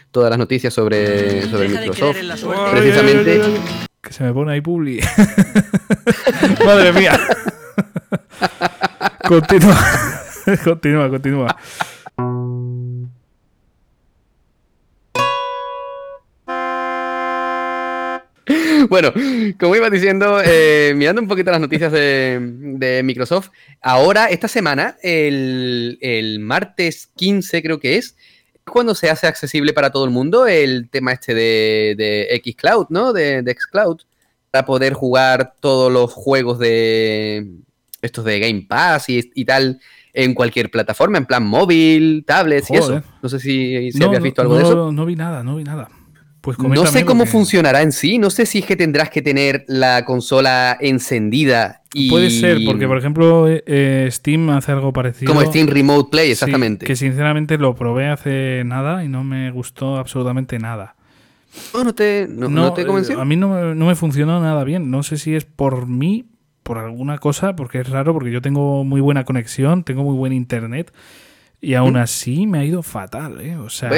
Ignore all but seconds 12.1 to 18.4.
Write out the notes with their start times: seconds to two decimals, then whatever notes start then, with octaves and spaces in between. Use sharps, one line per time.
12.19 B2
15.15 B4 C#5
16.48 C4 F4